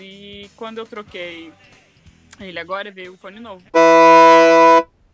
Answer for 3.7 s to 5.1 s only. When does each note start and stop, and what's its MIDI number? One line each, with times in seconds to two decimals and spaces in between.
3.75 4.78 64
3.75 4.78 71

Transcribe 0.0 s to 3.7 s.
E quando eu troquei ele agora, veio o fone novo.